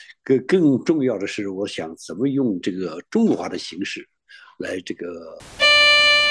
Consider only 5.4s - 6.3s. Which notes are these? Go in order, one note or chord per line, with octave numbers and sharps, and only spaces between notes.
D5